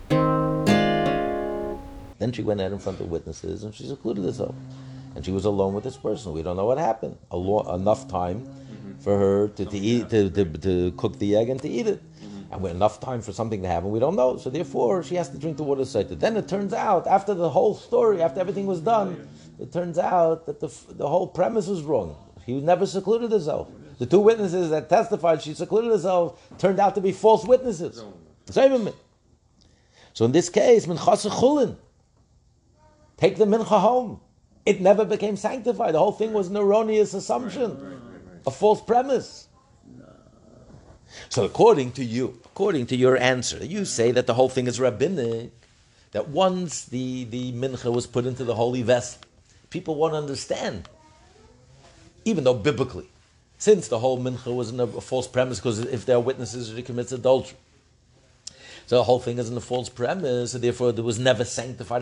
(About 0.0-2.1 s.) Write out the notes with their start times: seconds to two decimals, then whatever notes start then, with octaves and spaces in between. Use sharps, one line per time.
0.10 D#3 C4
0.67 G#3 F4 D5
1.06 C#4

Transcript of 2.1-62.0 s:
Then she went out in front of witnesses and she secluded herself. And she was alone with this person. We don't know what happened. A lo- enough time for her to, to eat to, to, to cook the egg and to eat it. Mm-hmm. And with enough time for something to happen, we don't know. So therefore, she has to drink the water Sotah. Then it turns out, after the whole story, after everything was done, it turns out that the, f- the whole premise was wrong. He never secluded herself. The two witnesses that testified she secluded herself turned out to be false witnesses. So in this case, minchas chulin. Take the mincha home. It never became sanctified. The whole thing was an erroneous assumption, a false premise. So according to you, according to your answer, you say that the whole thing is rabbinic. That once the, the mincha was put into the holy vessel, people won't understand. Even though biblically, since the whole mincha was in a, false premise, because if there are witnesses, she commits adultery. So the whole thing is in a false premise, and therefore it was never sanctified